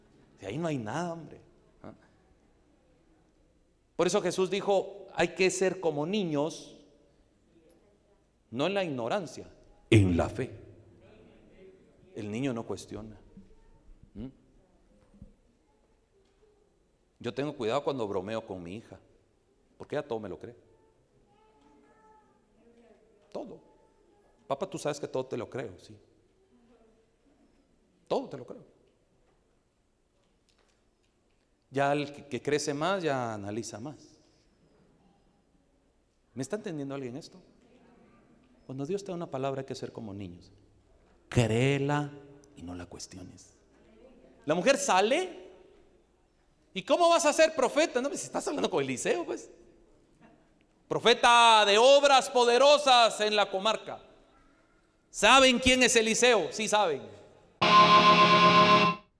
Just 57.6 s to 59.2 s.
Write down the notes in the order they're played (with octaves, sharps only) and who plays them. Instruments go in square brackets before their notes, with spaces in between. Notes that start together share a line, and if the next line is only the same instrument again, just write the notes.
[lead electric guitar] F3 G#3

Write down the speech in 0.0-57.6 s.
De ahí no hay nada, hombre. ¿Ah? Por eso Jesús dijo, hay que ser como niños, no en la ignorancia, en la fe. El niño no cuestiona. ¿Mm? Yo tengo cuidado cuando bromeo con mi hija, porque ella todo me lo cree. Todo. Papá, tú sabes que todo te lo creo, sí. Todo te lo creo. Ya el que crece más, ya analiza más. ¿Me está entendiendo alguien esto? Cuando Dios te da una palabra hay que ser como niños. Créela y no la cuestiones. La mujer sale. ¿Y cómo vas a ser profeta? No, pues, estás hablando con Eliseo, pues. Profeta de obras poderosas en la comarca. ¿Saben quién es Eliseo? Sí saben.